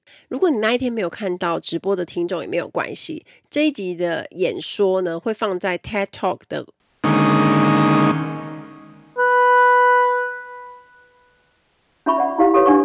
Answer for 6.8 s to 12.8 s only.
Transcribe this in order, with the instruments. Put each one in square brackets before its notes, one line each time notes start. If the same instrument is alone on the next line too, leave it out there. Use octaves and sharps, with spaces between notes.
[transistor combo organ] D3 D#3 G#3 A#3 C#4 D#4
[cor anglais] B4
[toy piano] C#4 F4 E5 B5 C#6
D5 F#5
E4 G4 F5
G4 A4 B4 C#5
D4 F#5 C#6